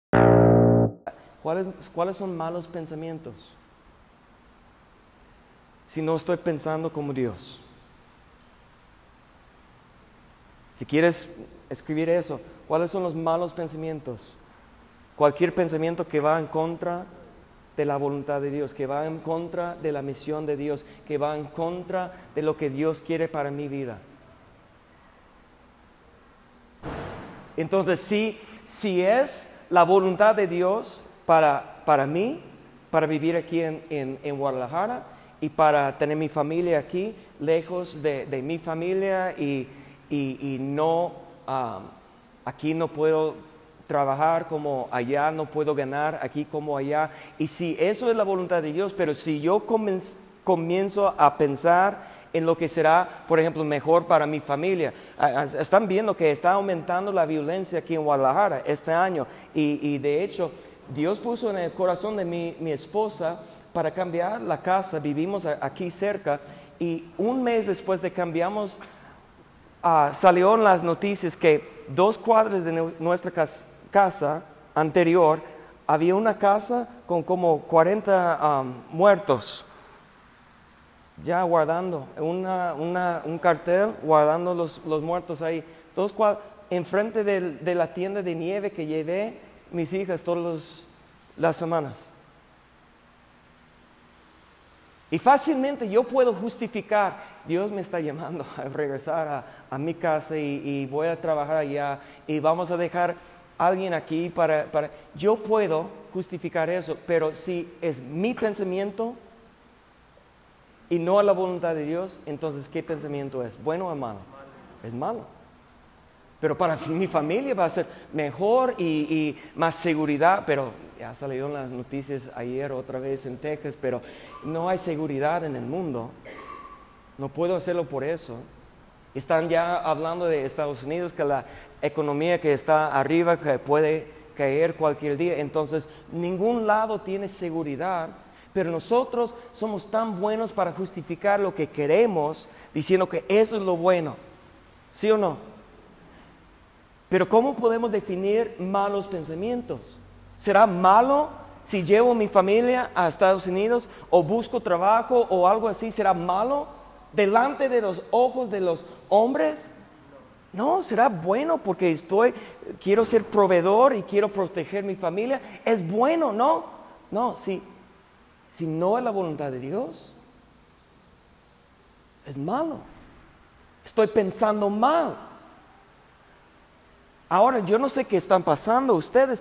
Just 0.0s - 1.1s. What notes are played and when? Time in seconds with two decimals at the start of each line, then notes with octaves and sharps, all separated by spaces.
0.13 A#1